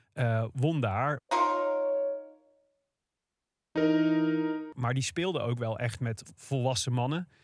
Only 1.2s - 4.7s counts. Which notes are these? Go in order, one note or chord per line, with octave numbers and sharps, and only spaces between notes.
D#4 F4 A#4 C#5
E3 D#4 A#4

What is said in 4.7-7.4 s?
Maar die speelde ook wel echt met volwassen mannen.